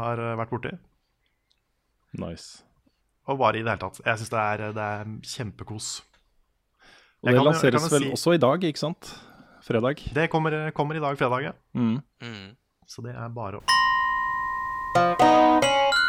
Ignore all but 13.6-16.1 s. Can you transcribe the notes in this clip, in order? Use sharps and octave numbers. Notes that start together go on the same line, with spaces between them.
B5 C6 A#6
F3
B3 D#4
C#4 C7 F#7
F6 F#6